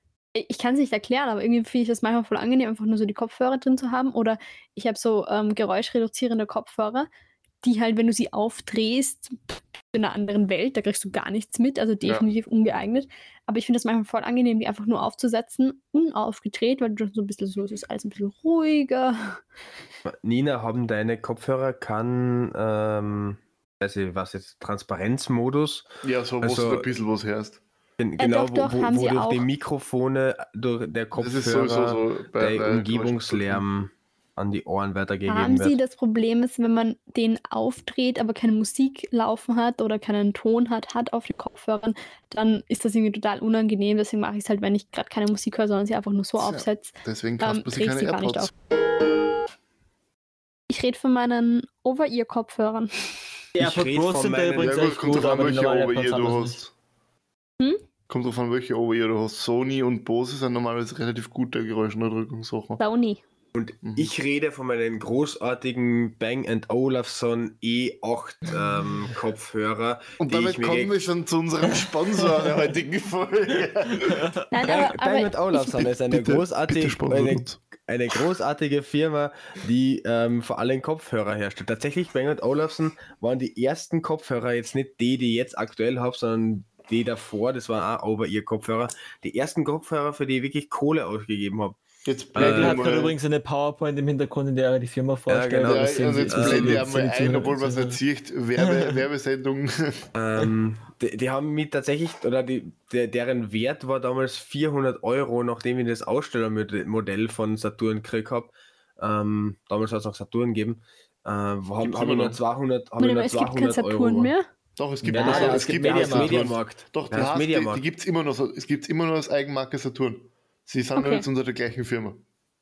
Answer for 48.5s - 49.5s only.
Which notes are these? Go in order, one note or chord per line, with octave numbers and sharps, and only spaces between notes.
E3 G#4 A#4
G#2 G#4 A#4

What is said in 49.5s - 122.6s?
auf. Ich rede von meinen Over-Ear-Kopfhörern. Die Ich Pros von sind da meinen- übrigens Ja gut, echt kommt gut, drauf an, aber die welche normalen Over-Ear AirPods du haben das hast. Hm? Kommt drauf an, welche Over-Ear du hast. Sony und Bose sind normalerweise relativ gute Geräuschunterdrückungssachen. Sony. Und Mhm. ich rede von meinen großartigen Bang Olufsen E8 ähm, Kopfhörer. Und damit ich mir kommen wir schon zu unserem Sponsor der heutigen Folge. Nein, Bang, aber, Bang aber Olufsen ist eine, Bitte- großartige, bitte eine, eine großartige Firma, die ähm, vor allem Kopfhörer herstellt. Tatsächlich, Bang Olufsen waren die ersten Kopfhörer, jetzt nicht die, die ich jetzt aktuell habe, sondern die davor, das waren auch Over-Ear-Kopfhörer. Die ersten Kopfhörer, für die ich wirklich Kohle ausgegeben habe. Jetzt Blackie Äh, hat gerade übrigens eine PowerPoint im Hintergrund, in der er die Firma vorstellt. genau. ja, Das sehen und Sie- jetzt blende ich die- einmal ein, obwohl man es nicht sieht. Werbe, Werbesendung. Ähm, die, die haben mich tatsächlich, oder die, der, deren Wert war damals 400 Euro, nachdem ich das Ausstellermodell von Saturn gekriegt habe. Ähm, damals hat es noch Saturn gegeben. Äh, haben Gibt's hab ich immer nur noch? 200, hab ich Warte mal, nur es gibt kein 200 Euro. Saturn mehr. Doch, es gibt Ja, noch nein, so- nein, es gibt noch Mediamarkt. Saturn. Mediamarkt. Doch, die, Ja, das heißt, die, die gibt es immer noch. Es gibt immer noch als Eigenmarke Saturn. Sie sind Okay. jetzt unter der gleichen Firma.